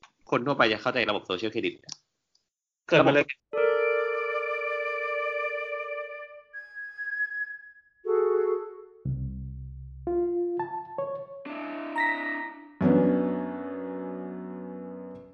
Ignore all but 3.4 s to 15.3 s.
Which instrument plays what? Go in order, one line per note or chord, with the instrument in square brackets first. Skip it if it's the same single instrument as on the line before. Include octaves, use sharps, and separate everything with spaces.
[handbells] A4 A#4 [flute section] D5
[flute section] G#6
F#4 G#4 A4
[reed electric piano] C2
F4
A5
C#5
[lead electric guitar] D4 E4
[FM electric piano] A#5 A#6 B6
[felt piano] F#2 B3 C#4 D4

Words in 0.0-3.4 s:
คนทั่วไปจะเข้าใจระบบ social credit เกิดมาเลย